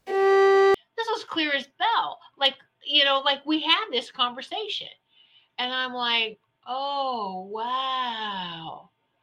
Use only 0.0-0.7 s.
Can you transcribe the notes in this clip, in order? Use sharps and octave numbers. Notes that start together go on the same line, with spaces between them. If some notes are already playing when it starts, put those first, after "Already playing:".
G4